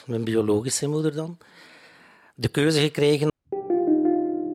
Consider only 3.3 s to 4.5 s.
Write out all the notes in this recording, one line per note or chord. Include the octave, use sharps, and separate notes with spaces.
G4
F4
D#4
F4